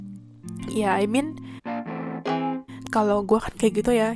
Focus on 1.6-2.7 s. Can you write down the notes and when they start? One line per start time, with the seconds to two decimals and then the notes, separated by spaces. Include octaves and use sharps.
1.66 A#2 D4 F5
1.86 E2 A3 C4
2.26 E3 G#3 C4 G#4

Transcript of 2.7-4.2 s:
kalau gue kan kayak gitu ya.